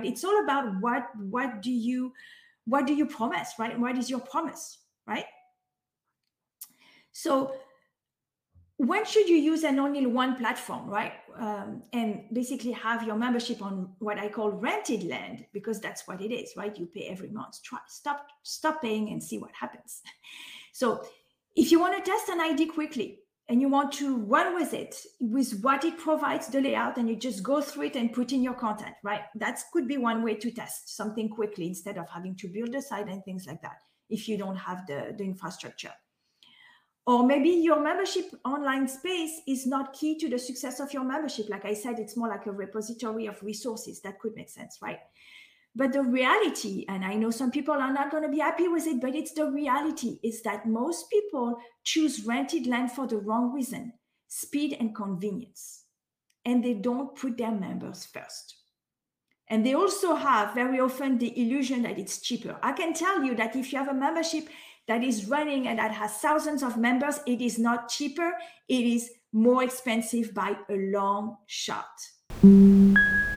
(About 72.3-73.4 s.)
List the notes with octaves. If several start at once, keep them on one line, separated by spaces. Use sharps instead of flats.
G3
G#6